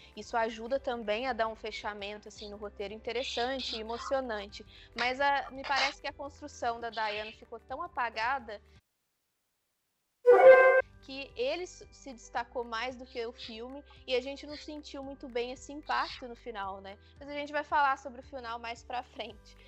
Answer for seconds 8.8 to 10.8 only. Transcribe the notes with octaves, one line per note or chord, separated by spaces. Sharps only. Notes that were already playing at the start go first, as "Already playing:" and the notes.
B4
G4
F#5
C5